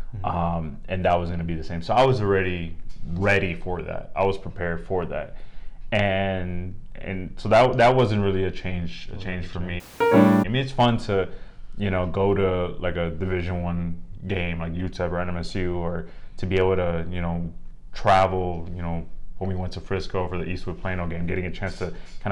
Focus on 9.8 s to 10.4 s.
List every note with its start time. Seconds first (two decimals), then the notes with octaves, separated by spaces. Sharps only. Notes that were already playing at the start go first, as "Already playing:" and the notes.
10.00 A#4
10.11 A2 G3 D4 C#5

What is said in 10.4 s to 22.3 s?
I mean, it's fun to you know go to like a Division One game like UTEP or NMSU, or to be able to you know travel you know when we went to Frisco for the Eastwood Plano game, getting a chance to kind